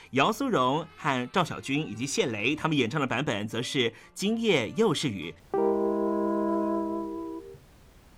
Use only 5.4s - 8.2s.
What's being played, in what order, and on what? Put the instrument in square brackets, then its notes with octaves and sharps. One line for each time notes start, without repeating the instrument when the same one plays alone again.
[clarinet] G#3 [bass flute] E4 [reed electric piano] G4 A#4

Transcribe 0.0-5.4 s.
姚苏蓉和赵小军以及谢雷他们演唱的版本则是《今夜又是雨》。